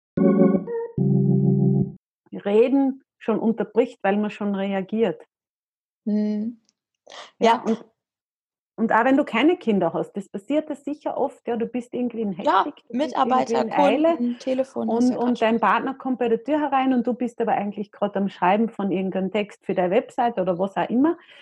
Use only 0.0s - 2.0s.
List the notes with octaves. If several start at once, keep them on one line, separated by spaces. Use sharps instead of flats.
F3 G3 A3 C#4 F#4 C#5
A#4
C#3 F3 G3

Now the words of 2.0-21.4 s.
Reden schon unterbricht, weil man schon reagiert? Mhm. Ja, ja. Und, und auch wenn du keine Kinder hast, das passiert das sicher oft, ja, du bist irgendwie in Hektik, ja, Mitarbeiter, in Eile Kunden, Telefon. Und, und dein Partner kommt bei der Tür herein und du bist aber eigentlich gerade am Schreiben von irgendeinem Text für deine Website oder was auch immer